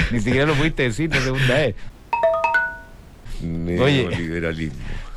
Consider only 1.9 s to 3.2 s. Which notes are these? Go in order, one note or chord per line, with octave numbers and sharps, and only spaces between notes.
A#5
E5
D#6
A#5
F#6